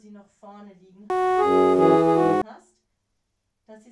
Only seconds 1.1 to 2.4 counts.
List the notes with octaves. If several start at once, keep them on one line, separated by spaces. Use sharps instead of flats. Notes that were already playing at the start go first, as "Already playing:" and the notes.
Already playing: F#4
F#2 G#4
E3 G#4
G#4
G#2 F#4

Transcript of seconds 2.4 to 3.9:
hast, dass sie